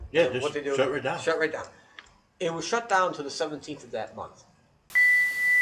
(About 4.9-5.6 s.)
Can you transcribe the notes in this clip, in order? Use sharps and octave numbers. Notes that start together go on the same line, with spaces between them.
B6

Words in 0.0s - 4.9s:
Yeah, just what they do, shut right down. Shut right down. It was shut down to the seventeenth of that month.